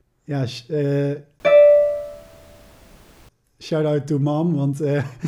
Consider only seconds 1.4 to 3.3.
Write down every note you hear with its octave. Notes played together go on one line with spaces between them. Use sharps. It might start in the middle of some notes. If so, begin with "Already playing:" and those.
D5 E5 E6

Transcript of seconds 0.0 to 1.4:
ja. eh,